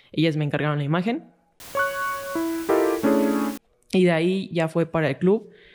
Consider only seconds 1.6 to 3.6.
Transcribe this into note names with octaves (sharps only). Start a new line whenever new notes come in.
C#5 C#6 F#6
E4
E4 F4 G4 A4 A#4 D#5
A3 C#4 D4 E4 G#4 C#5